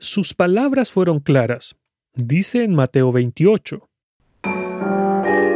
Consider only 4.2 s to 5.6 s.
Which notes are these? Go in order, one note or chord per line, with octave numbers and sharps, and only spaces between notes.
B2 F#3 A3 D7
A#1 G3 F6
G2 F4 G4 G#4 D5 G5 G#5 A#6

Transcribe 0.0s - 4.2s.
sus palabras fueron claras. Dice en Mateo 28,